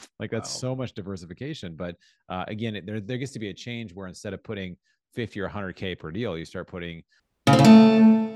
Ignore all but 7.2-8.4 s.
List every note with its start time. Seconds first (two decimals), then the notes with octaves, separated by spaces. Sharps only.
7.47 C#3
7.53 C4
7.59 C#3
7.65 A3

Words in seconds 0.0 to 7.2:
like that's wow. so much diversification. But uh, again, it, there, there gets to be a change where instead of putting 50 or 100K per deal, you start putting,